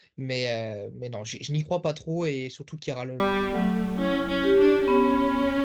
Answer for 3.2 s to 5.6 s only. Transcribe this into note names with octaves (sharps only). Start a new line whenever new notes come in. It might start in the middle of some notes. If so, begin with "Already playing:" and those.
Already playing: G3 B3
F#3 A3
C#4 E4
C#4
G4
D4
B3 C#4